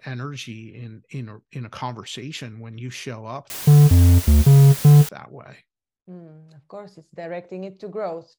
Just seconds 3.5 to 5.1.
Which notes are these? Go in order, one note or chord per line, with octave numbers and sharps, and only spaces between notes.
D3
F2
D2
C#3
D3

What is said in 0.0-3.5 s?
energy in in a, in a conversation when you show up